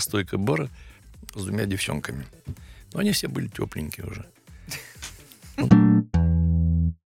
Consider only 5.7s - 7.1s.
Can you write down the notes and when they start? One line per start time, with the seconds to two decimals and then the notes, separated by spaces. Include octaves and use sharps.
5.71 A#2 F#3 A3 D4
6.14 E2